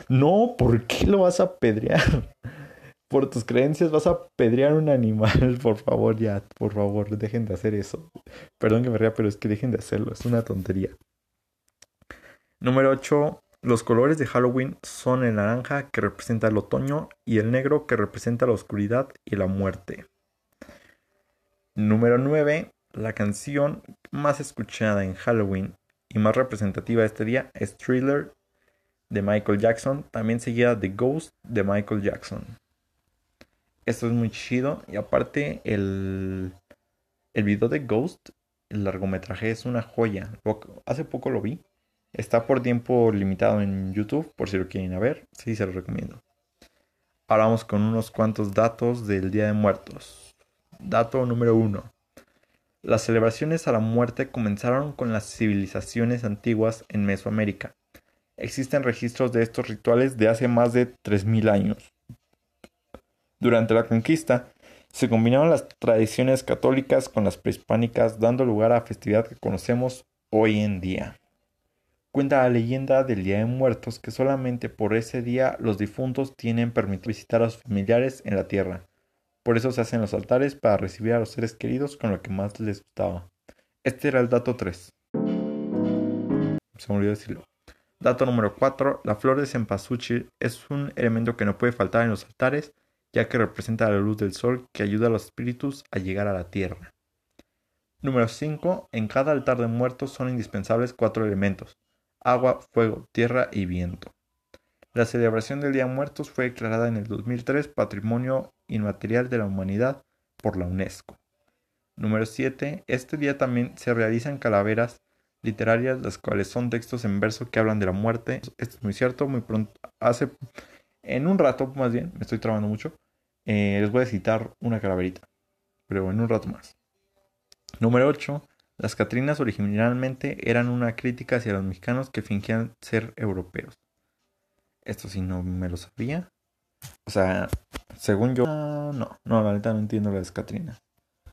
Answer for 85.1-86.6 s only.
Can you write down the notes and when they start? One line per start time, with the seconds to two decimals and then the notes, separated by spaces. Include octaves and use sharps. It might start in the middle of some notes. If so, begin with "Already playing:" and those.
85.14 D3 F#3 A3 C4
85.71 A2 F#3 B3 D#4
86.29 G#2 D#3 G#3 C#4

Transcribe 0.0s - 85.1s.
No, ¿por qué lo vas a apedrear? Por tus creencias vas a apedrear un animal, por favor, ya, por favor, dejen de hacer eso. Perdón que me ría, pero es que dejen de hacerlo, es una tontería. Número 8. Los colores de Halloween son el naranja que representa el otoño y el negro que representa la oscuridad y la muerte. Número 9. La canción más escuchada en Halloween y más representativa de este día es Thriller de Michael Jackson, también seguida de Ghost de Michael Jackson. Esto es muy chido y aparte el, el video de Ghost, el largometraje es una joya. Hace poco lo vi. Está por tiempo limitado en YouTube, por si lo quieren ver. Sí, se lo recomiendo. Ahora vamos con unos cuantos datos del Día de Muertos. Dato número 1. Las celebraciones a la muerte comenzaron con las civilizaciones antiguas en Mesoamérica. Existen registros de estos rituales de hace más de 3.000 años. Durante la conquista, se combinaron las tradiciones católicas con las prehispánicas, dando lugar a festividad que conocemos hoy en día. Cuenta la leyenda del Día de Muertos que solamente por ese día los difuntos tienen permitido visitar a sus familiares en la tierra. Por eso se hacen los altares para recibir a los seres queridos con lo que más les gustaba. Este era el dato 3.